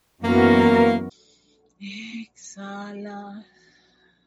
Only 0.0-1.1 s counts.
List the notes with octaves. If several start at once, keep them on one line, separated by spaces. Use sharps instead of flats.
F#2 E3 A#3 B3 F#4 A#4